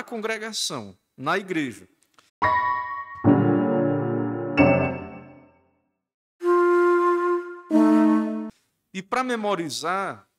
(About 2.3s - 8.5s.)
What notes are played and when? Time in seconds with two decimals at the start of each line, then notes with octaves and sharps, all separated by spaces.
2.42 B5 C#6 A#6
3.24 A#2 D3 F#3 G3 C#4
4.58 F1 C3 F#3 D4 C#7 E7
6.42 F4
7.72 A3 D#4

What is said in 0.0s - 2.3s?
congregação, na igreja.